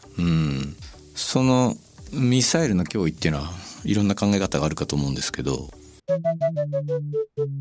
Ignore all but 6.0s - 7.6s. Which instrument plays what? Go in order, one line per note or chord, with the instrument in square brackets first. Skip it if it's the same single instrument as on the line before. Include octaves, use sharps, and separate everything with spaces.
[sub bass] E3 [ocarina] C#5
[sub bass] E3 [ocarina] E5
[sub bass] D3 [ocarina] E5
[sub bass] E3
[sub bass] D3 [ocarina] D5
[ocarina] C#5
B4
A4
[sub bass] C#3 [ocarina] A4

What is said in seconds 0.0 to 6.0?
うん。そのミサイルの脅威っていうのはいろんな考え方があるかと思うんですけど